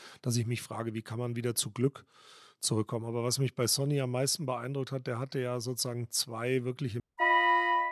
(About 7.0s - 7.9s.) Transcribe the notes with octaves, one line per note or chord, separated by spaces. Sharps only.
F4 D#5 B5